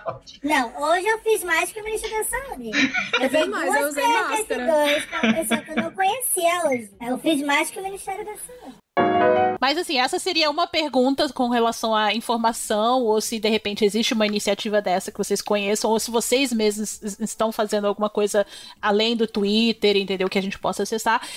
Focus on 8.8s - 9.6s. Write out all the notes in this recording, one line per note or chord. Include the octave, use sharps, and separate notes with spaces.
G#2 F#3 A#3 D#4 C#5 F5
F5
B4 D#5
F#5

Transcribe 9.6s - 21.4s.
Mas assim, essa seria uma pergunta com relação à informação, ou se de repente existe uma iniciativa dessa que vocês conheçam, ou se vocês mesmos estão fazendo alguma coisa além do Twitter, entendeu? Que a gente possa acessar.